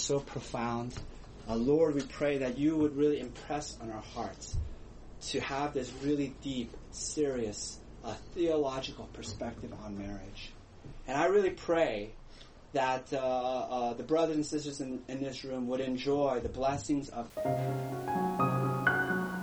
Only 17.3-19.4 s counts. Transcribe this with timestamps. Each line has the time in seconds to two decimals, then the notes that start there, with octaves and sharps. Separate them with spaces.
17.37 D#5
17.45 C3 F5
17.68 C#4
17.92 F#4
18.08 G#5
18.15 F#3
18.39 C3 D#6
18.63 C#4
18.86 F#4 F#6
19.10 F#3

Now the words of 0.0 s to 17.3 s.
so profound. Uh, Lord, we pray that you would really impress on our hearts to have this really deep, serious, uh, theological perspective on marriage. And I really pray that uh, uh, the brothers and sisters in, in, this room would enjoy the blessings of